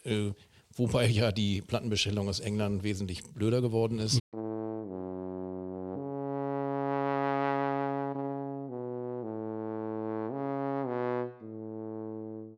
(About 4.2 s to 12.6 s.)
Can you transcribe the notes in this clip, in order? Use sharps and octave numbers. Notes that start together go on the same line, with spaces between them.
A2
F#2
C#3
C#3
B2
A2
C#3
B2
A2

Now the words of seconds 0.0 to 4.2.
Äh, Wobei ja die Plattenbestellung aus England wesentlich blöder geworden ist mhm.